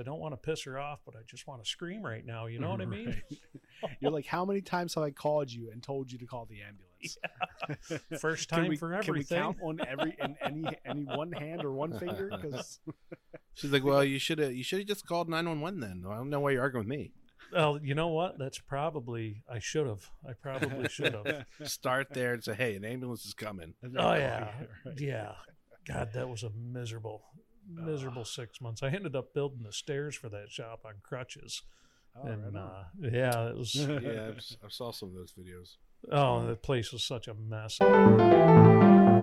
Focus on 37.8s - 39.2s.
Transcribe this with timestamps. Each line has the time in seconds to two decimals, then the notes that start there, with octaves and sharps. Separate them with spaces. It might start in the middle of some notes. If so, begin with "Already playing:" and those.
37.81 G3 B4
37.93 A4
38.06 A2
38.19 F4
38.31 E3 G4
38.48 A4
38.56 A2
38.64 G4
38.81 G3 F4
38.98 F4
39.07 A2